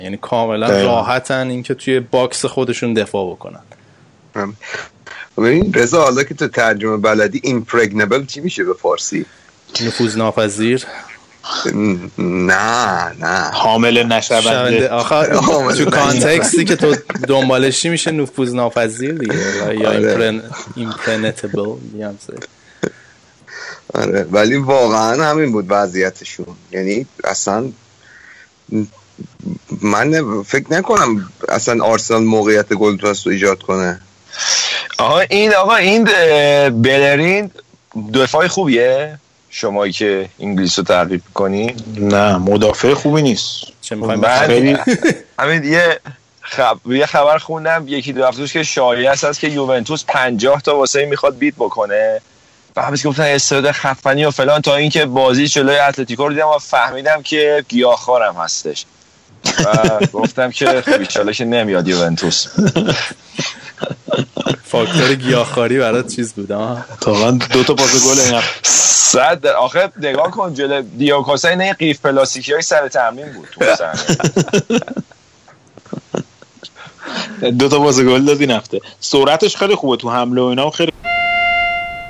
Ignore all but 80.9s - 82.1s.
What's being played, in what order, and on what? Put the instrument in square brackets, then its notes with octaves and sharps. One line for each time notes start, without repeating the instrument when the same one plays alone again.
[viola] F5